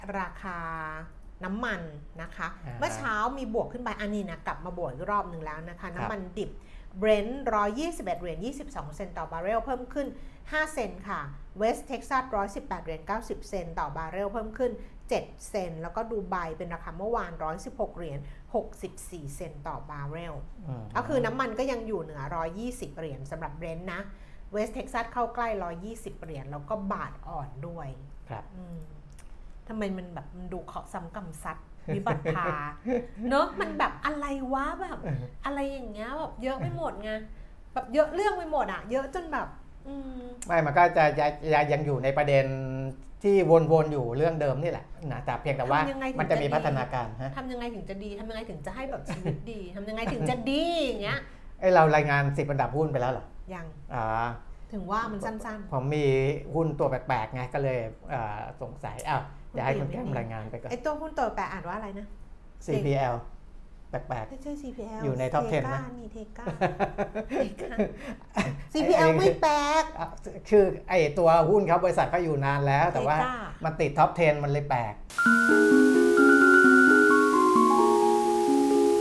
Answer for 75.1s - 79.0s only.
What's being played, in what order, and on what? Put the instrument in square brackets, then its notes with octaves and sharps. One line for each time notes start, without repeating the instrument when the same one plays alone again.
[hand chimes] F6
A#3 F#6
D#4 G#4
C4
F4 G#4
C#4 F6
F#6
F#4 F6
F#6
C4 F6
F#6
D#4 G#4 F6
C4 C#6
D#4 F#4 C6
A#3 C#6
G#5
F4 G#4 A#5
A#3 G#5
F4 G#4
C#4
F4 G#4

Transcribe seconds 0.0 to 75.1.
ราคาน้ำมันนะคะอ่าฮะเมื่อเช้ามีบวกขึ้นไปอันนี้นะกลับมาบวกอีกรอบหนึ่งแล้วนะคะครับน้ำมันดิบเบรนท์ 121เหรียญ22เซนต์ต่อบาร์เรลเพิ่มขึ้น 5เซนต์ค่ะ เวสเท็กซัส118เหรียญ90เซนต์ต่อบาร์เรลเพิ่มขึ้น 7เซนต์แล้วก็ดูไบเป็นราคาเมื่อวาน 116เหรียญ 64เซนต์ต่อบาร์เรลมก็คือน้ำมันก็ยังอยู่เหนือ 120เหรียญสำหรับเบรนท์นะ เวสเท็กซัสเข้าใกล้ 120เหรียญแล้วก็บาทอ่อนด้วย ครับอืมทำไมมันแบบมันดูเคราะห์ซ้ำกรรมซัดวิบัติพาเนอะมันแบบอะไรวะแบบอะไรอย่างเงี้ยแบบเยอะไปหมดไงแบบเยอะเรื่องไปหมดอะเยอะจนแบบอืมไม่มันก็จะจะจะยังอยู่ในประเด็นที่วนๆอยู่เรื่องเดิมนี่แหละนะแต่เพียงแต่ว่าทำยังไงถึงมันจะมีจะดีพัฒนาการฮะทำยังไงถึงจะดีทำยังไงถึงจะให้แบบชีวิตดีทำยังไงถึงจะดีอย่างเงี้ยไอยเรารายงานสิบอันดับหุ้นไปแล้วเหรอยังอ่าถึงว่ามันสั้นผมมีหุ้นตัวแปลกๆไงก็เลยเอ่อสงสัยอ้าวอยากให้คุณแก้มรายงานไปก่อๆนไอ้ตัวหุ้นตัวแปลอ่านว่าอะไรนะ CPL แปลกไม่ใช่ CPL อยู่ใน top 10เทนะก้านี่เทก้า เทก้า CPL ไม่แปลกๆอะ ชื่อไอตัวหุ้นเขาบริษัทเขาอยู่นานแล้ว แต่ว่าเทก้ามันติดท็อป 10 มันเลยแปลก